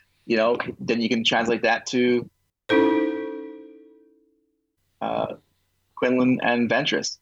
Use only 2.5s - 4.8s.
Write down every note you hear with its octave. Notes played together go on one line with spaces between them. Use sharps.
C#4 D#4 E4 A4 C5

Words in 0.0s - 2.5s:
you know, then you can translate that to